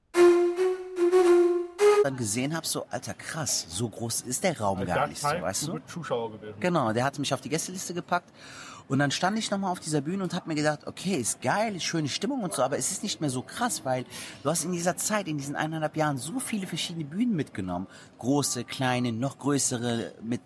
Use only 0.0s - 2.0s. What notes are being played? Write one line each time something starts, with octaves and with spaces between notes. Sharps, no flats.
F4
F#4
F4
F#4
F4
G#4